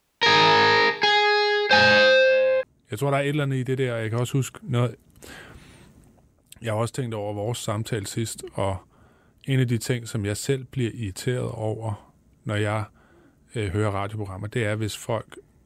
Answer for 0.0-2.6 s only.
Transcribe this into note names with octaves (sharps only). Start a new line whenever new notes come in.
G#4 A#4
G#4
C5 G#5